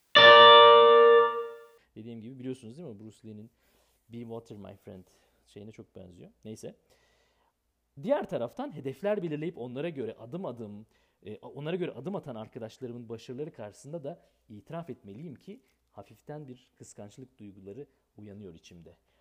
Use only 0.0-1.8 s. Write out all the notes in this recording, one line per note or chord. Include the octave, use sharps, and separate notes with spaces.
A#4 D5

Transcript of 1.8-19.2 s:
dediğim gibi biliyorsunuz değil mi? Bruce Lee'nin Be Water My Friend şeyine çok benziyor. Neyse. Diğer taraftan hedefler belirleyip onlara göre adım adım e, onlara göre adım atan arkadaşlarımın başarıları karşısında da itiraf etmeliyim ki hafiften bir kıskançlık duyguları uyanıyor içimde.